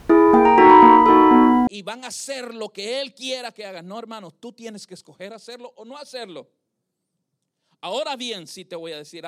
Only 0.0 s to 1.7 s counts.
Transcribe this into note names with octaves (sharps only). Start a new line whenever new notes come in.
E4 G#4
A#3 G5
A#5
D#4 F#4 A4 A#5
B5
A#3 B5
D#4 F#4 A4 B5
B3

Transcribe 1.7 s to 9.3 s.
y van a hacer lo que Él quiera que hagan. No, hermanos, tú tienes que escoger hacerlo o no hacerlo. Ahora bien, sí te voy a decir